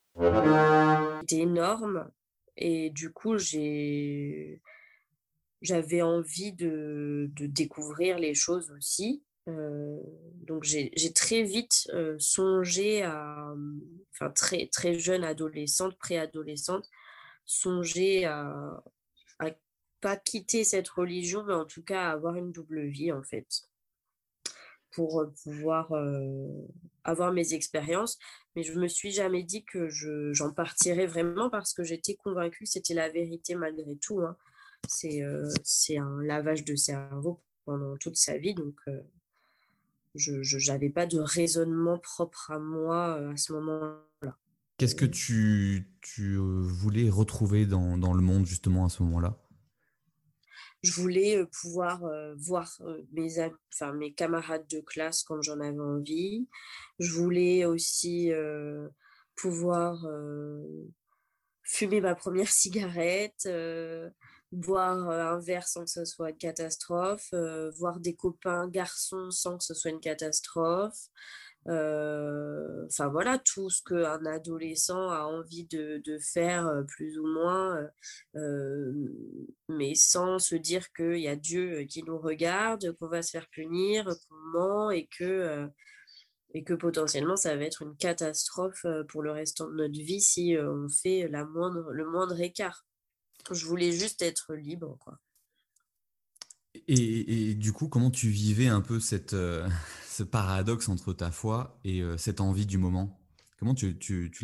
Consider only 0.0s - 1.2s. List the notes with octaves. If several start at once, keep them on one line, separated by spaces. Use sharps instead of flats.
F2
A2
D#3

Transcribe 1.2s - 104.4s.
était énorme. Et du coup, j'ai j'avais envie de, de découvrir les choses aussi. Euh, donc j'ai très vite euh, songé à, enfin très très jeune adolescente, préadolescente, songé à, à pas quitter cette religion, mais en tout cas à avoir une double vie en fait, pour pouvoir euh, avoir mes expériences. Mais je me suis jamais dit que j'en partirais vraiment parce que j'étais convaincue que c'était la vérité malgré tout. Hein. C'est un lavage de cerveau pendant toute sa vie, donc je n'avais pas de raisonnement propre à moi euh, à ce moment-là. Qu'est-ce que tu, tu euh, voulais retrouver dans, dans, le monde justement à ce moment-là? Je voulais euh, pouvoir voir mes, enfin, mes camarades de classe quand j'en avais envie. Je voulais aussi pouvoir fumer ma première cigarette, boire euh, un verre sans que ce soit une catastrophe, euh, voir des copains garçons sans que ce soit une catastrophe. Euh, enfin voilà, tout ce qu'un adolescent a envie de, de faire plus ou moins, mais sans se dire qu'il y a Dieu qui nous regarde, qu'on va se faire punir, qu'on ment et que et que potentiellement ça va être une catastrophe pour le restant de notre vie si on fait la moindre, le moindre écart. Je voulais juste être libre, quoi. Et, du coup, comment tu vivais un peu cette, euh, ce paradoxe entre ta foi et euh, cette envie du moment? Comment tu, tu, tu